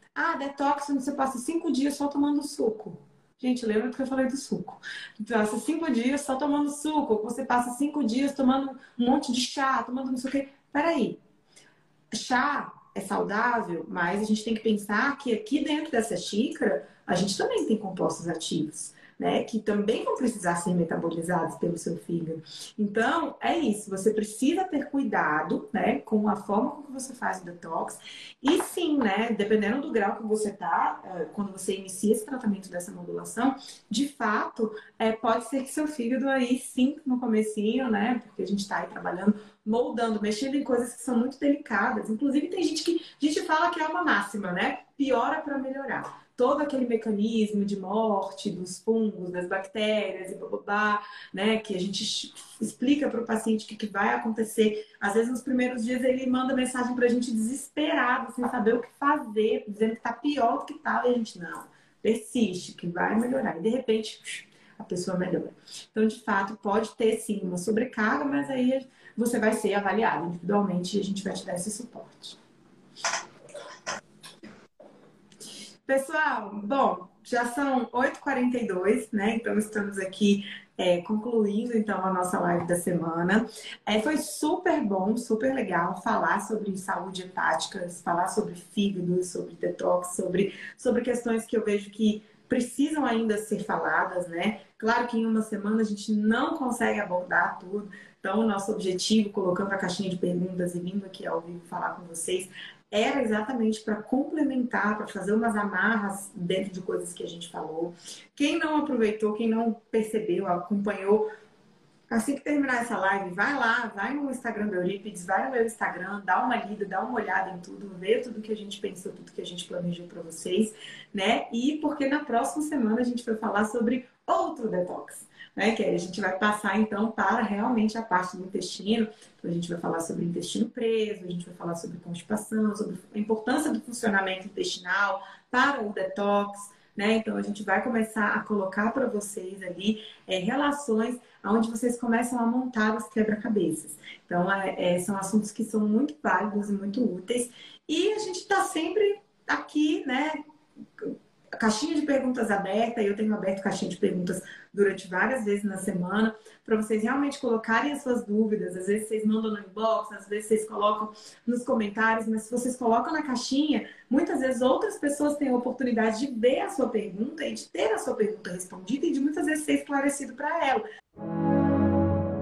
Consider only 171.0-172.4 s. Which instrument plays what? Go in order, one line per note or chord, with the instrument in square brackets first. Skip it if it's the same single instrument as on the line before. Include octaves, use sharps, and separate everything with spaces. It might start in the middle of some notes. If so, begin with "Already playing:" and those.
[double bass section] F#2 E3 G#3 C#4
E2 D3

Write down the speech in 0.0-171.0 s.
ah, detox, você passa cinco dias só tomando suco. Gente, lembra que eu falei do suco? Passa cinco dias só tomando suco, você passa cinco dias tomando um monte de chá, tomando não sei o quê. Peraí, chá é saudável, mas a gente tem que pensar que aqui dentro dessa xícara a gente também tem compostos ativos né, que também vão precisar ser metabolizados pelo seu fígado. Então, é isso, você precisa ter cuidado, né, com a forma como você faz o detox. E sim, né, dependendo do grau que você tá, é, quando você inicia esse tratamento dessa modulação, de fato, é, pode ser que seu fígado aí sim no comecinho, né, porque a gente está aí trabalhando, moldando, mexendo em coisas que são muito delicadas. Inclusive, tem gente que a gente fala que é uma máxima, né? Piora para melhorar todo aquele mecanismo de morte dos fungos, das bactérias e babá, né? Que a gente explica para o paciente o que, que, vai acontecer. Às vezes, nos primeiros dias, ele manda mensagem para a gente desesperado, sem saber o que fazer, dizendo que está pior do que estava, e a gente, não, persiste, que vai melhorar. E de repente, a pessoa melhora. Então, de fato, pode ter sim uma sobrecarga, mas aí você vai ser avaliado individualmente e a gente vai te dar esse suporte. Pessoal, bom, já são 8h42, né? Então estamos aqui é, concluindo então a nossa live da semana. É, foi super bom, super legal falar sobre saúde hepática, falar sobre fígado, sobre detox, sobre, sobre questões que eu vejo que precisam ainda ser faladas, né? Claro que em uma semana a gente não consegue abordar tudo. Então, o nosso objetivo, colocando a caixinha de perguntas e vindo aqui ao vivo falar com vocês, era exatamente para complementar, para fazer umas amarras dentro de coisas que a gente falou. Quem não aproveitou, quem não percebeu, acompanhou assim que terminar essa live, vai lá, vai no Instagram do Eurípides, vai no meu Instagram, dá uma lida, dá uma olhada em tudo, vê tudo que a gente pensou, tudo que a gente planejou para vocês, né? E porque na próxima semana a gente vai falar sobre outro detox, né? Que aí a gente vai passar então para realmente a parte do intestino. Então a gente vai falar sobre intestino preso, a gente vai falar sobre constipação, sobre a importância do funcionamento intestinal para o detox, né? Então a gente vai começar a colocar para vocês ali é, relações onde vocês começam a montar os quebra-cabeças. Então é, é, são assuntos que são muito válidos e muito úteis. E a gente está sempre aqui, né? Caixinha de perguntas aberta, eu tenho aberto caixinha de perguntas durante várias vezes na semana, para vocês realmente colocarem as suas dúvidas. Às vezes vocês mandam no inbox, às vezes vocês colocam nos comentários, mas se vocês colocam na caixinha, muitas vezes outras pessoas têm a oportunidade de ver a sua pergunta e de ter a sua pergunta respondida e de muitas vezes ser esclarecido para ela.